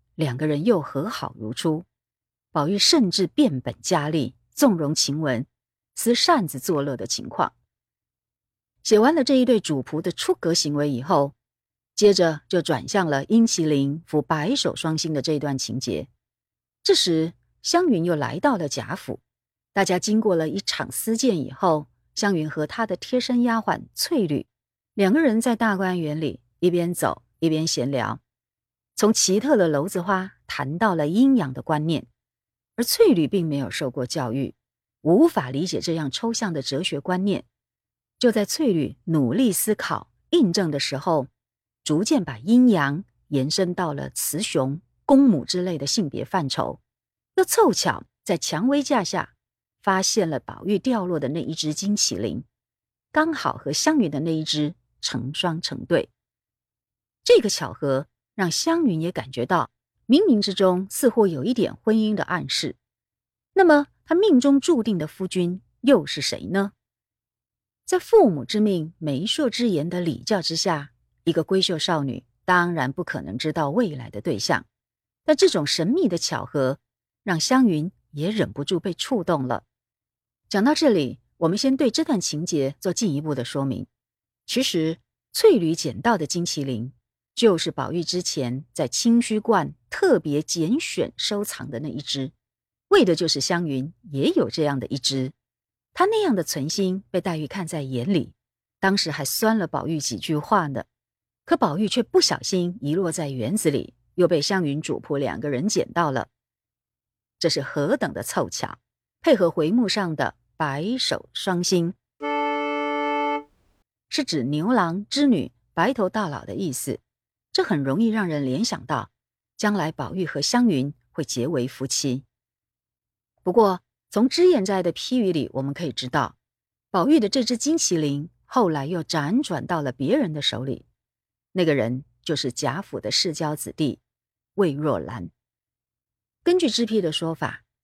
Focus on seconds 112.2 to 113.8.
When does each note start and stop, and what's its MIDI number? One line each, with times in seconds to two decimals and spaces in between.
112.21 113.36 62
112.21 113.36 69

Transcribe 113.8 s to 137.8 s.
是指牛郎织女白头到老的意思。这很容易让人联想到，将来宝玉和湘云会结为夫妻。不过，从脂砚斋的批语里，我们可以知道，宝玉的这只金麒麟后来又辗转到了别人的手里。那个人就是贾府的世交子弟魏若兰。根据脂批的说法，